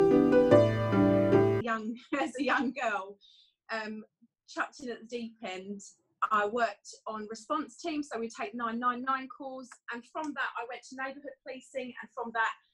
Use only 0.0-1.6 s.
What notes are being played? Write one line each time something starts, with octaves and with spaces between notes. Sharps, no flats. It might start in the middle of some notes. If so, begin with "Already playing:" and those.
Already playing: E3 G4
B3 D4
B4
A2 D5
G3 D4
A2 G4